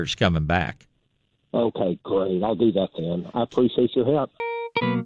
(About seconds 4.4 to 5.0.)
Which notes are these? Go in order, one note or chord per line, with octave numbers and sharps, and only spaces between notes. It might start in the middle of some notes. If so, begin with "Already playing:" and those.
Already playing: A#4
A#4
B2 F#3 A#3 B4